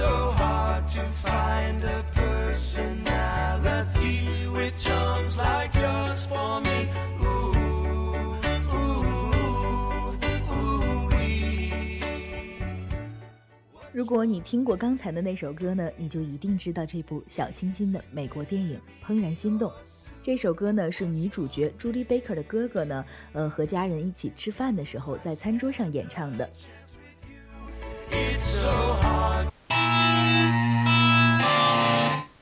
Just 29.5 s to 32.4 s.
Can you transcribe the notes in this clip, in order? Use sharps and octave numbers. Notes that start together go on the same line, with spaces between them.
A#2 E4
E4
A#2 D3 C4 D5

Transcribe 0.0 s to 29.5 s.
如果你听过刚才的那首歌呢，你就一定知道这部小清新的美国电影《怦然心动》。这首歌呢是女主角朱莉·贝克的哥哥呢，呃，和家人一起吃饭的时候在餐桌上演唱的。